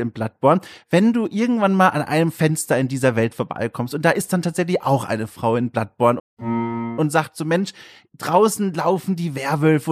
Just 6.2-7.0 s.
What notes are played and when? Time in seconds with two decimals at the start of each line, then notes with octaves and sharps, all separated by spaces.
6.40 A#2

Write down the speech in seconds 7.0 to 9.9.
und sagt so, Mensch, draußen laufen die Werwölfe